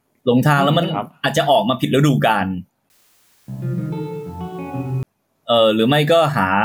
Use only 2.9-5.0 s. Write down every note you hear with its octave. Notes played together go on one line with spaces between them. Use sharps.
C2
F3
D#3
A4
F2
F#4
C#4
C3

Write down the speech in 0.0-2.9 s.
หลงทางแล้วมันครับอาจจะออกมาผิดฤดูกาล